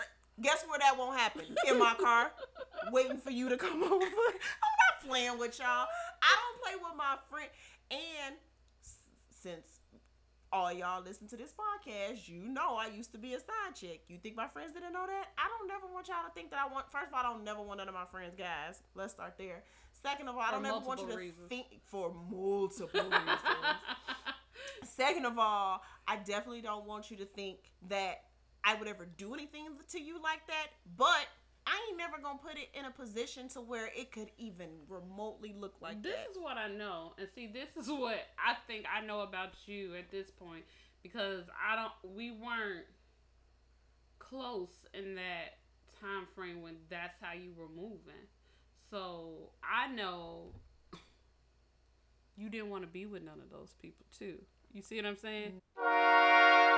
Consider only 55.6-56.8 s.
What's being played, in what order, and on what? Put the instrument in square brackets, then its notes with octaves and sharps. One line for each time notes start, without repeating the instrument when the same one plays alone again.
[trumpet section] D#4 F#4 A#4 C#5 F5